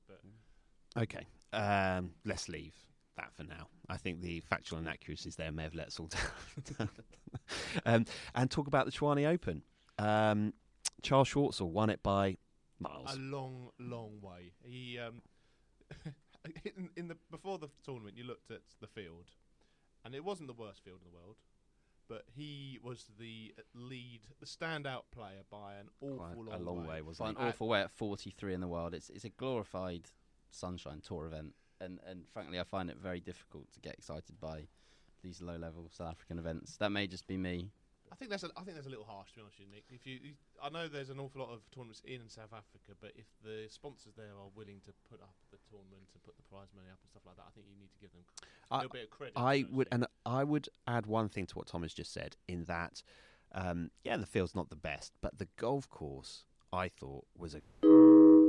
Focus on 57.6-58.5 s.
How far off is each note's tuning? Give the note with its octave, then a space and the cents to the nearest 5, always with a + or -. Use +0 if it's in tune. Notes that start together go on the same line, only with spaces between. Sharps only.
D#4 +25 G#4 -10 B4 -15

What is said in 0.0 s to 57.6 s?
But Okay, um, let's leave that for now. I think the factual inaccuracies there may have let us all down. um, and talk about the Tshwane Open. Um, Charl Schwartzel won it by miles. a long, long way. He um, in, in the before the tournament, you looked at the field, and it wasn't the worst field in the world, but he was the lead, the standout player by an awful Quite long, a long way, way. Wasn't an it? Uh, awful way at 43 in the world. It's it's a glorified sunshine tour event, and and frankly, I find it very difficult to get excited by these low-level South African events. That may just be me. I think that's a, I think that's a little harsh to be honest with you, Nick. If you, you, I know there's an awful lot of tournaments in South Africa, but if the sponsors there are willing to put up the tournament and put the prize money up and stuff like that, I think you need to give them a little bit of credit. I would, and I would add one thing to what Thomas just said. In that, um, yeah, the field's not the best, but the golf course I thought was a